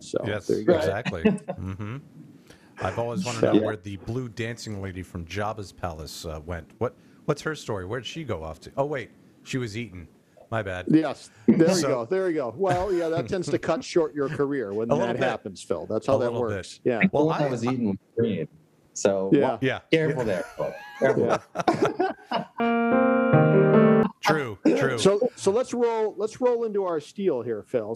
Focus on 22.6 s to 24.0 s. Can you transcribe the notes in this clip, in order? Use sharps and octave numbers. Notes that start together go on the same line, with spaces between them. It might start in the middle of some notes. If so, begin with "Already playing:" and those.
Already playing: A#3
C4
D#3
G3
A3